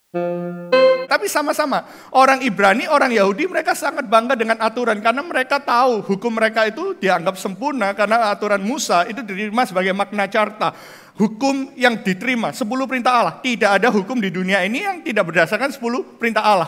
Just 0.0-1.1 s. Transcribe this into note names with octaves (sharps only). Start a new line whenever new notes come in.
F3
C5